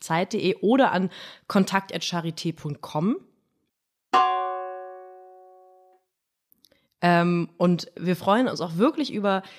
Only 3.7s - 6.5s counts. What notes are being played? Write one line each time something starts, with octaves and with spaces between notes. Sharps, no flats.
F#4 C#5 C6 D6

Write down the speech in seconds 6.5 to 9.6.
Ähm, und wir freuen uns auch wirklich über